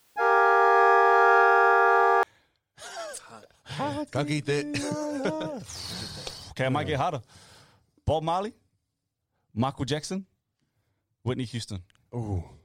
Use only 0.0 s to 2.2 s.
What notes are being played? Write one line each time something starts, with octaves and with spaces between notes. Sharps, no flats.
G4 A#4 F5 G#5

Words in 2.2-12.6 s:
Can't eat that. Okay, I might get harder. Bob Marley, Michael Jackson, Whitney Houston. Ooh.